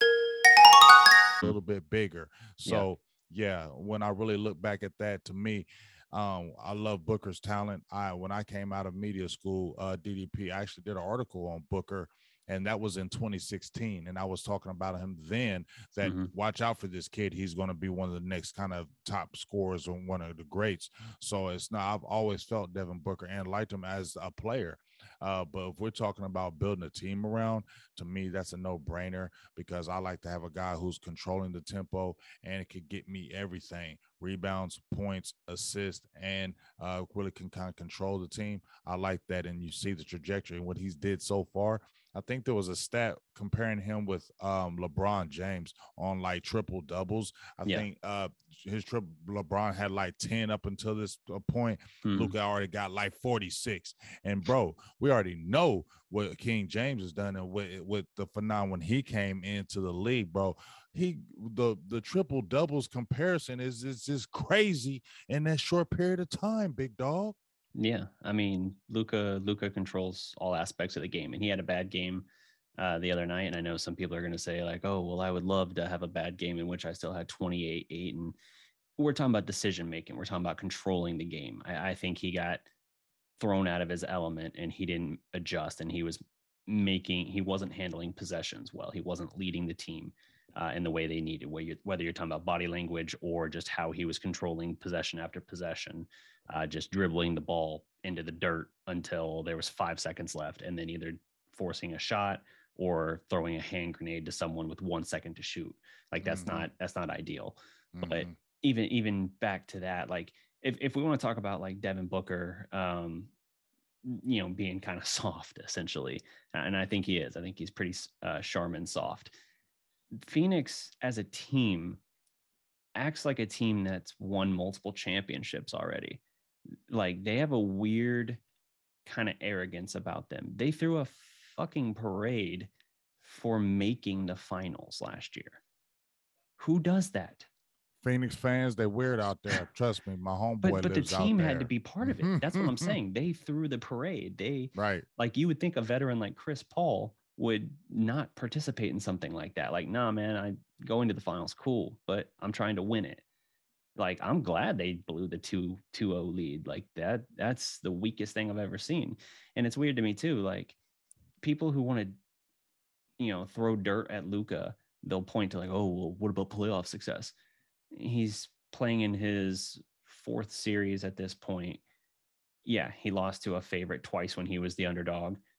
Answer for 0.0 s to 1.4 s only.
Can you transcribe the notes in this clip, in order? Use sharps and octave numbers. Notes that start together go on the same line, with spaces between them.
A#4 G#6
F#5 A#6
G#5
A#5
C#6
D#6
F#5 F#6
G#6
A#6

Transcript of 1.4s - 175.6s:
a little bit bigger. So, yeah. when I really look back at that, to me, um, I love Booker's talent. I when I came out of media school, uh, DDP, I actually did an article on Booker and that was in 2016. And I was talking about him then that mm-hmm. watch out for this kid. He's going to be one of the next kind of top scorers and one of the greats. So it's not, I've always felt Devin Booker and liked him as a player. Uh, but if we're talking about building a team around, to me, that's a no brainer because I like to have a guy who's controlling the tempo and it could get me everything rebounds, points, assists, and uh, really can kind of control the team. I like that. And you see the trajectory and what he's did so far. I think there was a stat comparing him with um, LeBron James on like triple doubles. I yeah. think uh, his triple LeBron had like 10 up until this uh, point. Mm. Luka already got like 46. And bro, we already know what King James has done and with, with the phenomenon when he came into the league, bro. He the the triple doubles comparison is is just crazy in that short period of time, big dog. Yeah, I mean, Luka Luka controls all aspects of the game, and he had a bad game uh, the other night. And I know some people are going to say like, "Oh, well, I would love to have a bad game in which I still had 28, eight." And we're talking about decision making. We're talking about controlling the game. I, I think he got thrown out of his element, and he didn't adjust, and he was making he wasn't handling possessions well. He wasn't leading the team uh, in the way they needed, whether you're, whether you're talking about body language or just how he was controlling possession after possession, uh, just dribbling the ball into the dirt until there was five seconds left, and then either forcing a shot or throwing a hand grenade to someone with one second to shoot. Like that's mm-hmm. not that's not ideal. Mm-hmm. But even even back to that, like if if we want to talk about like Devin Booker, um, you know, being kind of soft essentially, and I think he is. I think he's pretty uh, Charmin soft. Phoenix as a team acts like a team that's won multiple championships already. Like they have a weird kind of arrogance about them. They threw a fucking parade for making the finals last year. Who does that? Phoenix fans, they're weird out there. Trust me, my homeboy. But, but the team had to be part of it. That's what I'm saying. They threw the parade. They right. Like you would think a veteran like Chris Paul would not participate in something like that. Like, nah, man, I go into the finals, cool, but I'm trying to win it. Like, I'm glad they blew the 2 2 lead. Like, that, that's the weakest thing I've ever seen. And it's weird to me, too. Like, people who want to, you know, throw dirt at Luka, they'll point to, like, oh, well, what about playoff success? He's playing in his fourth series at this point. Yeah, he lost to a favorite twice when he was the underdog.